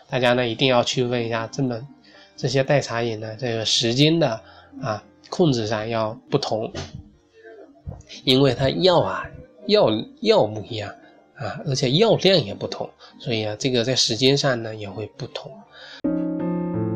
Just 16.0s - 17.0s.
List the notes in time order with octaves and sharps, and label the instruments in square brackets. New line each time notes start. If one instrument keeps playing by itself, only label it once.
[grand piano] F3 C#4 D#4
F3
A2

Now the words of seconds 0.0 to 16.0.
大家呢一定要区分一下，这么这些代茶饮呢，这个时间的啊控制上要不同，因为它药啊药药不一样。啊，而且药量也不同，所以啊，这个在时间上呢也会不同。